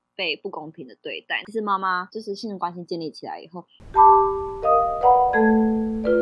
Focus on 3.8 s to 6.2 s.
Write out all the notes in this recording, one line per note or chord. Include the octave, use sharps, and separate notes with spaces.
G4 A5 B5 D6
A#4 D#5 F5 D#6
B4 D5 F#5 A#5 B5
A3 A4 G#6
F4 B4 D5